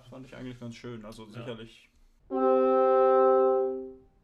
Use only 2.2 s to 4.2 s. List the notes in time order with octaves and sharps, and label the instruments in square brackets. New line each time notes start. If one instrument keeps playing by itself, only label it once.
[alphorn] C4 [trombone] G4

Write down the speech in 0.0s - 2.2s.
Das fand ich eigentlich ganz schön, also ja. sicherlich.